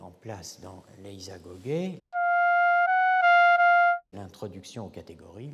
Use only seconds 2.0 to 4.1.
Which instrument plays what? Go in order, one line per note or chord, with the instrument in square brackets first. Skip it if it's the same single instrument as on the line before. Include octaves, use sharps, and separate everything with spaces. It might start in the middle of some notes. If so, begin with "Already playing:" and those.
[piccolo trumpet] F5
F#5
F5
F5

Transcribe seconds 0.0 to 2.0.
en place dans l'Eisagogé,